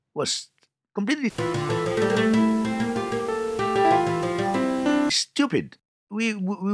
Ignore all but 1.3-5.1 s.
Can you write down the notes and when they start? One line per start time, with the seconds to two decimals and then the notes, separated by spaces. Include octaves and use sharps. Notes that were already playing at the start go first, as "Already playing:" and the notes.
1.38 E3 F4
1.54 D3
1.69 E3 A4
1.86 F3
1.97 A3
2.01 G3 A4
2.10 A#3
2.16 A3
2.34 E4
2.65 C4
2.80 A#3
2.96 F4 G4
3.12 A#3
3.28 A4
3.59 A3 G4
3.76 G3 G4
3.85 E4
3.91 E3 F4
4.07 E3
4.23 F3
4.38 G3
4.54 C4 E4
4.86 D4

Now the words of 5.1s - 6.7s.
stupid. We we